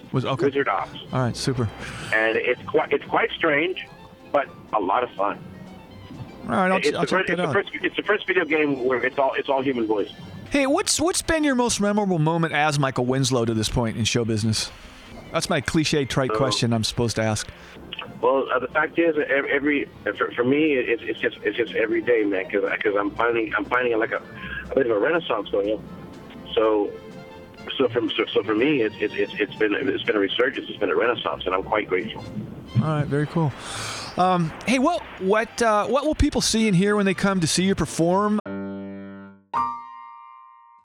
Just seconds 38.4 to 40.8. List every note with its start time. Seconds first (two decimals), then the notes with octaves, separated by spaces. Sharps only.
38.46 G2
39.54 A#5 C6 D6